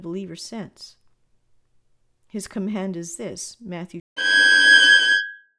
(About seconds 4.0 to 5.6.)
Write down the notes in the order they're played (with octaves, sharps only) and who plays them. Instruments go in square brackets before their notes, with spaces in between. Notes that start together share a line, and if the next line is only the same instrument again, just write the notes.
[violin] G6 G#6